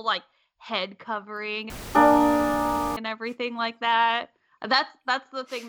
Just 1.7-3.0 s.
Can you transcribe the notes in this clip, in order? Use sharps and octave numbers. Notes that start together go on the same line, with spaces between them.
A#3 D4 G#4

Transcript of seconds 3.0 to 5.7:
and everything like that. That's that's the thing